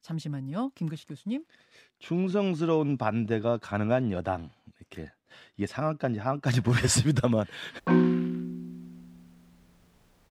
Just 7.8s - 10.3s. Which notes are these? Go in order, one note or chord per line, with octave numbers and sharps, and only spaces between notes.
F3 B3 D#4 F#4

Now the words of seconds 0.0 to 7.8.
잠시만요. 김근식 교수님. 충성스러운 반대가 가능한 여당 이렇게 이게 상한가인지 하한가인지 모르겠습니다만